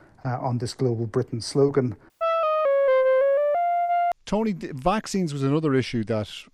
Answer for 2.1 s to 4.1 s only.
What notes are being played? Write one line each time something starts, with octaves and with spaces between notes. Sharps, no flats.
E5
D#5
C#5
C5
C5
C#5
D5
F5
F5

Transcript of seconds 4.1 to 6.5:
Tony, vaccines was another issue that